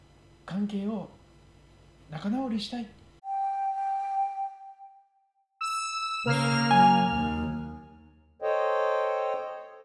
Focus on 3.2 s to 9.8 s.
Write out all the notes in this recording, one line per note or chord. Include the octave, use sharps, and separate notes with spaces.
G5
E6
C#3 A#3 F6
F#3 G#5
D#2
A4 C5 C#5 D#5 G5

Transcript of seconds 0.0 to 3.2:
関係を仲直りしたい。